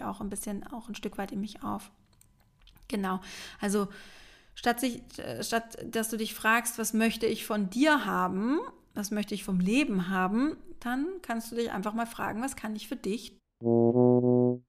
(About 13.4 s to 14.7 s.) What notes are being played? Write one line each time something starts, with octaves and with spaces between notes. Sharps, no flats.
A#2
B2
B2